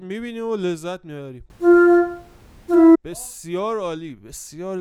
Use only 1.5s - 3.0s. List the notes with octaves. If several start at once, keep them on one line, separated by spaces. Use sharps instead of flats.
F4
F4
E4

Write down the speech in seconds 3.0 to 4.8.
بسیار عالی بسیار